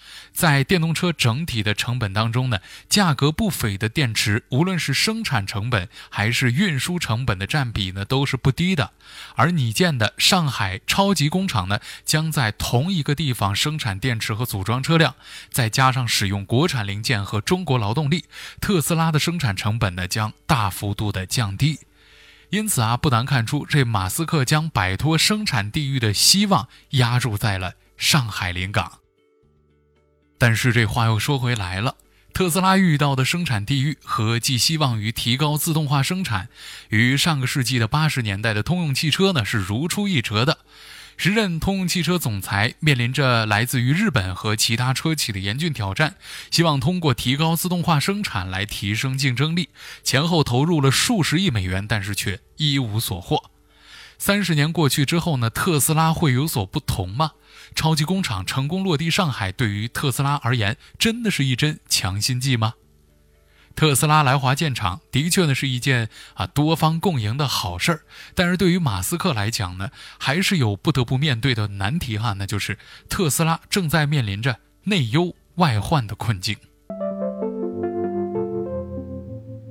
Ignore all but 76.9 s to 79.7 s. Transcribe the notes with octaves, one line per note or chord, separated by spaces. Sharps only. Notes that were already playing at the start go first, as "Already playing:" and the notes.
Already playing: G3 E5
D5
G3
C5
B3 A4
F4
G2
F4
G3 F4
B2 A4
F2 C5
C4
A2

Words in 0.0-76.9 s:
在电动车整体的成本当中呢，价格不菲的电池，无论是生产成本还是运输成本的占比呢，都是不低的。而你建的上海超级工厂呢，将在同一个地方生产电池和组装车辆，再加上使用国产零件和中国劳动力，特斯拉的生产成本呢将大幅度的降低。因此啊，不难看出，这马斯克将摆脱生产地域的希望压注在了上海临港。但是这话又说回来了，特斯拉遇到的生产地狱和寄希望于提高自动化生产，与上个世纪的八十年代的通用汽车呢是如出一辙的。时任通用汽车总裁面临着来自于日本和其他车企的严峻挑战，希望通过提高自动化生产来提升竞争力，前后投入了数十亿美元，但是却一无所获。三十年过去之后呢，特斯拉会有所不同吗？超级工厂成功落地上海，对于特斯拉而言，真的是一针强心剂吗？特斯拉来华建厂，的确呢是一件啊多方共赢的好事儿。但是对于马斯克来讲呢，还是有不得不面对的难题哈，那就是特斯拉正在面临着内忧外患的困境。